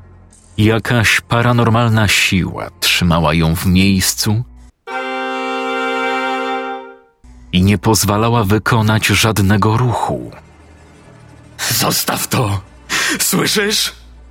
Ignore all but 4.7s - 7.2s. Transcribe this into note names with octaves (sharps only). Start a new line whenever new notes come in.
C4 G4 A#4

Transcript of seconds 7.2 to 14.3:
i nie pozwalała wykonać żadnego ruchu. Zostaw to! Słyszysz?